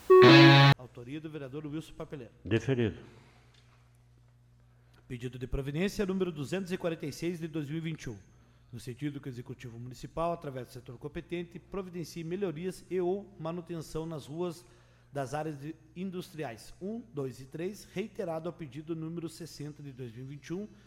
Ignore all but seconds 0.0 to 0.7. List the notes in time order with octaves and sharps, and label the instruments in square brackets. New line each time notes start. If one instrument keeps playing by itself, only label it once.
[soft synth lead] F#4
[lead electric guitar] B2
[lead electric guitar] C#3 [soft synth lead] E4